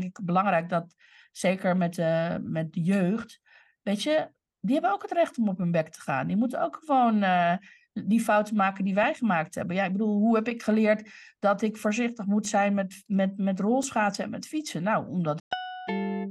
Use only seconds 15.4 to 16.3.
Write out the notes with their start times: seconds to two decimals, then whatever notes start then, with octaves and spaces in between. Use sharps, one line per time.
15.53 F#5
15.88 G3 F4 A4